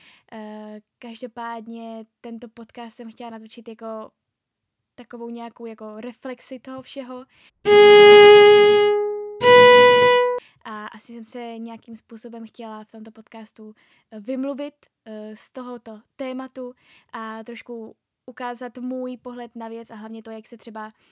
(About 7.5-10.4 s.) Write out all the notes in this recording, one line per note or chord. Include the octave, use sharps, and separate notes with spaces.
G#4
B4